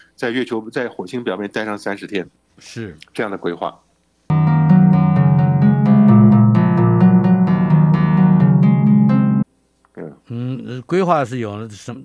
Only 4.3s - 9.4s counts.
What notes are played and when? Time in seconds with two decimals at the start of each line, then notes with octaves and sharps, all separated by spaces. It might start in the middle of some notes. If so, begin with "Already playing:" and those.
Already playing: F#2 D#3 D#4
4.47 A#3
4.69 F#3
4.93 F#2
5.16 C#3
5.38 F#3
5.62 G#3
5.85 C2
6.08 A#2
6.32 A#2
6.55 A#1
6.77 A#2
7.00 F#3
7.24 F#3
7.47 D#2
7.70 D#3
7.94 D#2
8.17 F#3
8.40 C#3
8.63 G#3
8.86 G#3
9.09 C4